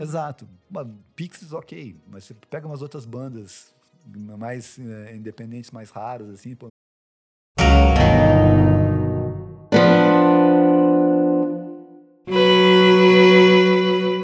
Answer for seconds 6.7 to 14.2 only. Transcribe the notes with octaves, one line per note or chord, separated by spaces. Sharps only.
C#2 F#3 A#3 A#4
G1 B2 D#3 D#4
F3 B3 D4
F#3 B4